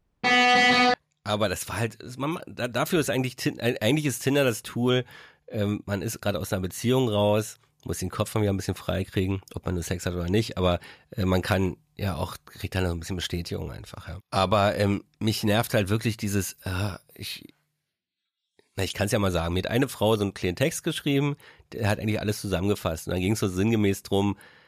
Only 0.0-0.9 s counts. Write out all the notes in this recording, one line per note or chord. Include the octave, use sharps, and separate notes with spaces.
B3
B3
B3